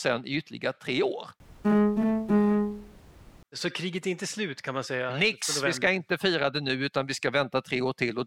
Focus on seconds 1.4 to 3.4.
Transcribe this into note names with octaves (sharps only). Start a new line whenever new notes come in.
G#3
A3
G#3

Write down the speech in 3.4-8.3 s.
Så kriget är inte slut kan man säga? Nix, vi ska inte fira det nu utan vi ska vänta tre år till och